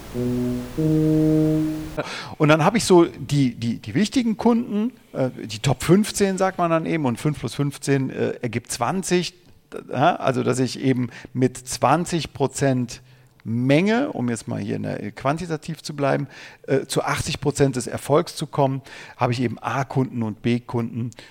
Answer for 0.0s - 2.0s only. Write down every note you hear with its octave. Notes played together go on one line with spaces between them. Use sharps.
B2
D#3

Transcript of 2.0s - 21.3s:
Ja. Und dann habe ich so die, die, die wichtigen Kunden, äh, die Top 15 sagt man dann eben, und 5 plus 15 äh, ergibt 20. Also, dass ich eben mit 20 Prozent Menge, um jetzt mal hier der, quantitativ zu bleiben, äh, zu 80 Prozent des Erfolgs zu kommen, habe ich eben A-Kunden und B-Kunden,